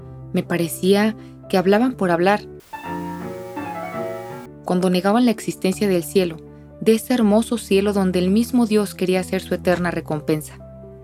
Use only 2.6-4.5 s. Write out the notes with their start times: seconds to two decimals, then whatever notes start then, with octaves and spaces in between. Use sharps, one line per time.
2.73 A5
2.83 F2 D3 F3 A#5
3.19 A#2 F#3
3.56 G#2 A5
3.60 F3 G#5
3.75 E5
3.83 F#5
3.92 A#2 F#3 E5
4.30 B2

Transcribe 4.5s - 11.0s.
cuando negaban la existencia del cielo, de ese hermoso cielo donde el mismo Dios quería hacer su eterna recompensa.